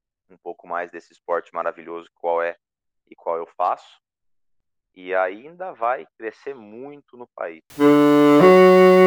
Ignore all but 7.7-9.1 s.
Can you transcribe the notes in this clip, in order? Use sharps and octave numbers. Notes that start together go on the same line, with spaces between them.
D3
F#3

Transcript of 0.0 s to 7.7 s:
um pouco mais desse esporte maravilhoso qual é e qual eu faço. E ainda vai crescer muito no país.